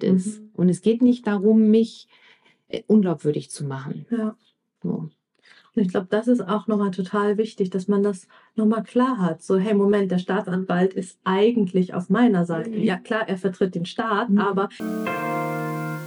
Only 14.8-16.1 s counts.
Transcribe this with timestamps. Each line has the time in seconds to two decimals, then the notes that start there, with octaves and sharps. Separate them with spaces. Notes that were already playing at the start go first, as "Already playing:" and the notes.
Already playing: F#3 A3 D#4
15.07 D#3 A#3 F4 C5